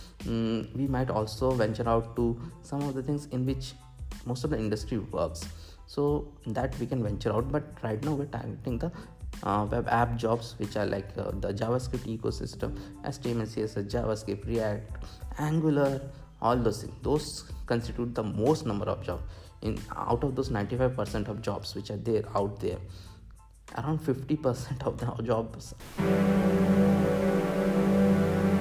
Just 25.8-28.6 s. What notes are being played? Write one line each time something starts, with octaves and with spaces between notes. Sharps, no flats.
F#2 D3 E3 F#3 G3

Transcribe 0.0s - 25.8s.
um, we might also venture out to some of the things in which most of the industry works. So that we can venture out but right now we're targeting the uh, web app jobs which are like uh, the javascript ecosystem html css javascript react angular all those things. Those constitute the most number of jobs. In out of those 95% of jobs which are there out there around 50% of the jobs